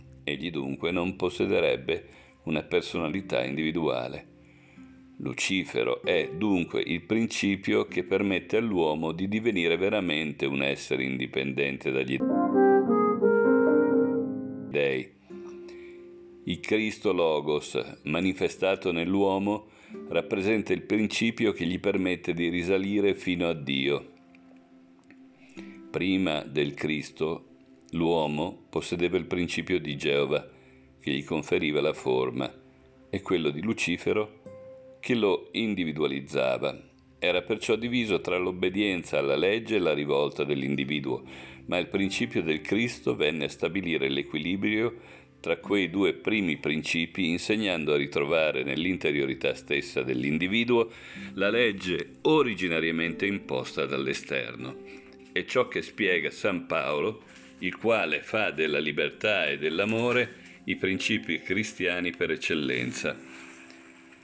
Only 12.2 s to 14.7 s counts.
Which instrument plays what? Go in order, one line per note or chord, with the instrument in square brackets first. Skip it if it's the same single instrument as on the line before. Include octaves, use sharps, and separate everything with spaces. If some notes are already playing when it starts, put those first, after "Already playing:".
Already playing: [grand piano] A#3 C4
[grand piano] D4 [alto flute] F4
[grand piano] C4 [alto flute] G4
[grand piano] A#3 [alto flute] G#4
[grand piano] G#3 [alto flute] A#4
[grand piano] C4
D4
C4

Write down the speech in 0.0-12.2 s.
Egli dunque non possederebbe una personalità individuale. Lucifero è dunque il principio che permette all'uomo di divenire veramente un essere indipendente dagli